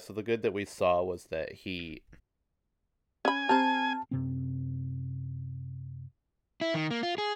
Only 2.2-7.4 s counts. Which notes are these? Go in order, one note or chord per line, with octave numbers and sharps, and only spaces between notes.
C#4 G#5 B5
C4 G4 C5 A5 A#5 F6
F#2 C3 C4
E4
D#3
A#3
F4
G#4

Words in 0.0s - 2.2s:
So the good that we saw was that he